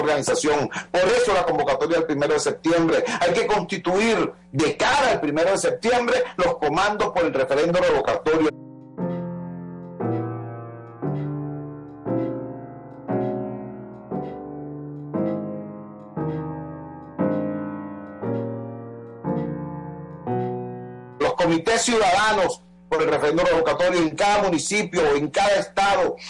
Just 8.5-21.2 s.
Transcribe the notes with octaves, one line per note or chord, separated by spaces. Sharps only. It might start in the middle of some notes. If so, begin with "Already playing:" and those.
Already playing: C3 D#3
F2 C3 F3
A#2 G3 B3 E4
D2 D3 G3
C#2 B2 G3 C4 E4
C2 B2 G#3 C#4 F#4
D2 D3 G3 B3
G#2 D#3 G#3 C4 E4
E2 C3 D#3
G2 D#3 G#3 C4
A#2 G3 A#3 C#4
D#2 D3 F3 A#3
B2 F#3 B3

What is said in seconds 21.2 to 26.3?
los comités ciudadanos por el referendo revocatorio en cada municipio o en cada estado.